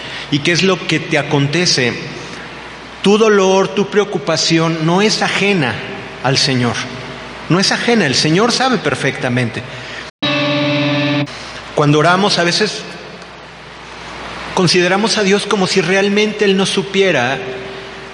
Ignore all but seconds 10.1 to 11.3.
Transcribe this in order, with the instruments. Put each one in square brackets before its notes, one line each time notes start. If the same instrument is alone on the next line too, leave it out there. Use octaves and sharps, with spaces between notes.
[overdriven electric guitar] C#3 D4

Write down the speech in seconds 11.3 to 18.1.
Cuando oramos a veces consideramos a Dios como si realmente Él no supiera